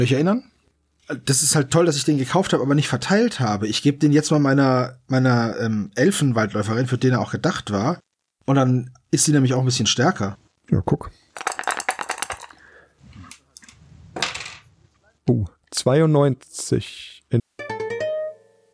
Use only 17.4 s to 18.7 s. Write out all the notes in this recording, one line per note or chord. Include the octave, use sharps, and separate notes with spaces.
D5
A4
A4
A#4
D#5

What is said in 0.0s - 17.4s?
ihr euch erinnern? Das ist halt toll, dass ich den gekauft habe, aber nicht verteilt habe. Ich gebe den jetzt mal meiner, meiner ähm, Elfenwaldläuferin, für den er auch gedacht war. Und dann ist sie nämlich auch ein bisschen stärker. Ja, guck. Uh, 92 in